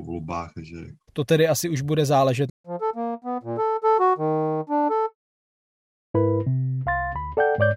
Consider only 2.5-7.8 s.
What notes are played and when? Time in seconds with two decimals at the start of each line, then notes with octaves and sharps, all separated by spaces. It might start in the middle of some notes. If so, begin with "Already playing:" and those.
2.67 F3
2.81 A4
2.96 A#3
3.24 B3
3.43 A#2
3.58 A4
3.84 A4
4.00 F#4
4.18 D#3
4.69 D4
4.90 A4
6.14 G#2 E4 A#4 B4 B5
6.46 C3
6.86 C2 F5 C6 A6
7.15 D2 B5
7.37 A4 D5 F#5 G5 G6
7.59 G#2 C#5 D5 G6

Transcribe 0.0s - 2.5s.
volbách. Takže... To tedy asi už bude záležet